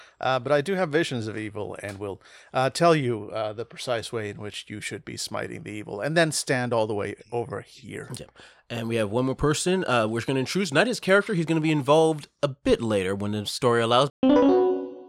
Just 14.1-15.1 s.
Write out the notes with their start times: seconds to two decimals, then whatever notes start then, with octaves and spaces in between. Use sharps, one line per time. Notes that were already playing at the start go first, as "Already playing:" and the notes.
14.23 C4
14.29 D4
14.36 B4
14.42 C#4
14.49 F#4